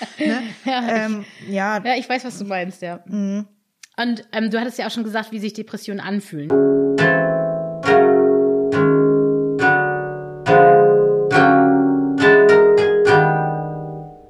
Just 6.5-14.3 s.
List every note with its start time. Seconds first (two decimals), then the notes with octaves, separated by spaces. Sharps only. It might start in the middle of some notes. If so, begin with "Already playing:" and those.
Already playing: D3 F#3 A3 C#4 G#4 G#5
6.98 E3 A3 C4 A4 A5
7.83 C#3 F#3 A3 C#4 A#4 A#5
8.72 D#3 G#3 C#4
9.59 D3 F#3 B3 D4
10.46 D3 F3 G#3 B3
11.31 D3 F#3 A#3 C#4 G4 G5
12.18 E3 G#3 B3 D4 A4 A5
12.49 A#4 A#5
12.77 G#4 G#5
13.05 D#3 G3 B3 D4 G4 G5